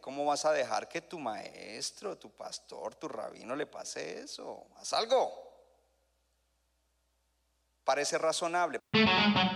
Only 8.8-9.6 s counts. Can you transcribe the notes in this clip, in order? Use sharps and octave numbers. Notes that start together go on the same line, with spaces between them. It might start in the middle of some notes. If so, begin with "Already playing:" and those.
A3
F#3
G#3
F#3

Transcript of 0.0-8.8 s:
¿Cómo vas a dejar que tu maestro, tu pastor, tu rabino le pase eso? Haz algo. Parece razonable.